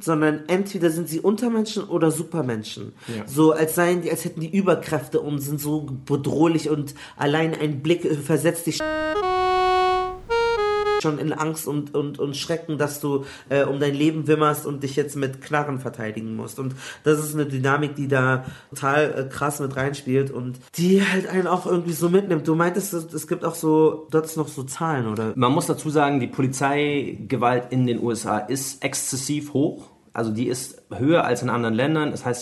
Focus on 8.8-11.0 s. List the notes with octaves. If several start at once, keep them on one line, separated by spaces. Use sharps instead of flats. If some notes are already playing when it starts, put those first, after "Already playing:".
Already playing: D#4
G#4
F#4
A#4
G#4
G#4